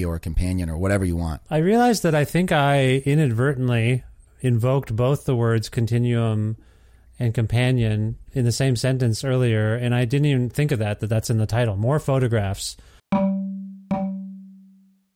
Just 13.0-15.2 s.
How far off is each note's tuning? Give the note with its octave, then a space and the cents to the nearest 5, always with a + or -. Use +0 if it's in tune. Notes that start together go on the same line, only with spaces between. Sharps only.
G3 -20
G3 -35